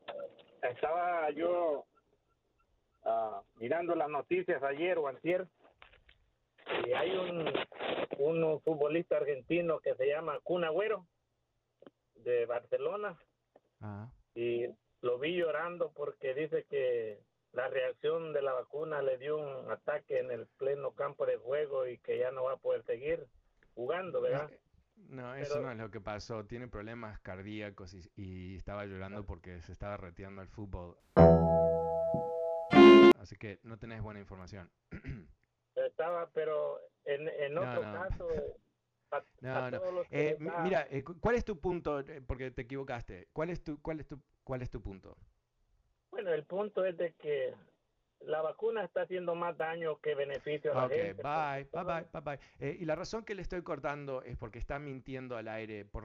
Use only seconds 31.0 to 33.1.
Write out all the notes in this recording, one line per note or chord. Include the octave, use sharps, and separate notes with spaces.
E2 F3 B4 E5 G#5
G#3 A3 C#4 D4 F4 G4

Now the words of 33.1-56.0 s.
Así que no tenés buena información. Estaba, pero en, en otro caso... no, no. Eh, mira, eh, ¿cuál es tu punto? Eh, porque te equivocaste. ¿Cuál es tu, cuál es tu, cuál es tu punto? Bueno, el punto es de que la vacuna está haciendo más daño que beneficio a la gente. Bye, bye, bye, bye, bye. Eh, y la razón que le estoy cortando es porque está mintiendo al aire por